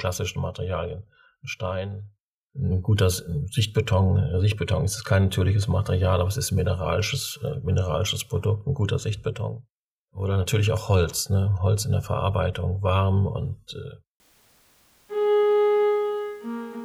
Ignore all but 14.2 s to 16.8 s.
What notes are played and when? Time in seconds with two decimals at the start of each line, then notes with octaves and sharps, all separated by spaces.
15.11 G#4
16.42 A#3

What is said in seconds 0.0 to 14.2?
klassischen Materialien. Stein, ein guter Sichtbeton. Sichtbeton ist kein natürliches Material, aber es ist ein mineralisches, äh, mineralisches Produkt, ein guter Sichtbeton. Oder natürlich auch Holz, ne? Holz in der Verarbeitung, warm und äh,